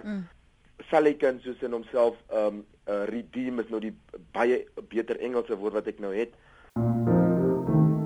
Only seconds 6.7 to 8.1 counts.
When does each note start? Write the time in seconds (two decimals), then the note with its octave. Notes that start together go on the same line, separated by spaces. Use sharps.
6.76 A#2
7.07 F3 C4 D#4 A#4
7.37 C3
7.67 D#3 A3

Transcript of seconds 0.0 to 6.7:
Mm sal hy kan soos in homself um uh, redeem is nou die baie beter Engelse woord wat ek nou het